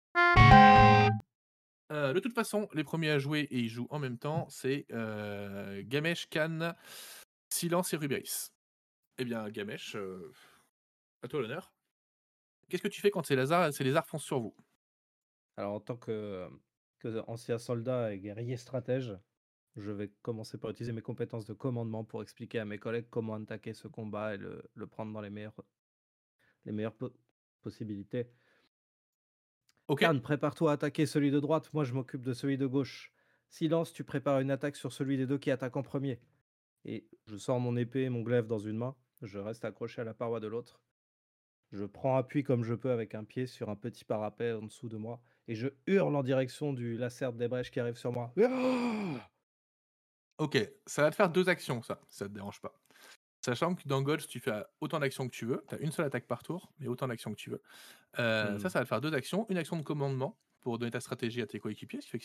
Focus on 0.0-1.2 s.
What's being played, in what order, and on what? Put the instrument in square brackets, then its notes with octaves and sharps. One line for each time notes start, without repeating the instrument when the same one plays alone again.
[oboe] F4
[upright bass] A2 C#3 [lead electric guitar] G#4 F#5 [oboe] C#6
[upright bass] G#3 [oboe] C5 [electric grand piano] G5
[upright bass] A2 G#3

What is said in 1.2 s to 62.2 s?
Euh, de toute façon, les premiers à jouer et ils jouent en même temps, c'est Gamesh, Khan, Silence et Ruberis. Eh bien, Gamesh, euh, à toi l'honneur. Qu'est-ce que tu fais quand ces lézards, ces lézards foncent sur vous? Alors, en tant que, que ancien soldat et guerrier stratège, je vais commencer par utiliser mes compétences de commandement pour expliquer à mes collègues comment attaquer ce combat et le, le prendre dans les meilleures, les meilleures po- possibilités. Ok. Prépare-toi à attaquer celui de droite, moi je m'occupe de celui de gauche. Silence, tu prépares une attaque sur celui des deux qui attaque en premier. Et je sors mon épée et mon glaive dans une main, je reste accroché à la paroi de l'autre. Je prends appui comme je peux avec un pied sur un petit parapet en dessous de moi, et je hurle en direction du lacerte des brèches qui arrive sur moi. Ok, ça va te faire deux actions, ça, si ça te dérange pas. Sachant que dans Gods, tu fais autant d'actions que tu veux. Tu as une seule attaque par tour, mais autant d'actions que tu veux. Euh, Hmm. Ça, ça va te faire deux actions. Une action de commandement pour donner ta stratégie à tes coéquipiers, ce qui fait que